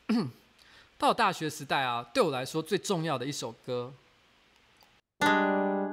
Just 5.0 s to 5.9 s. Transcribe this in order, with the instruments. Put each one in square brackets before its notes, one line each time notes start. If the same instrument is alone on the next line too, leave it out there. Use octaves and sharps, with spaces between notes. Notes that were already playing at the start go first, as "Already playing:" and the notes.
[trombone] G3 [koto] G#3 D4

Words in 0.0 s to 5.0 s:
到大学时代啊，对我来说最重要的一首歌，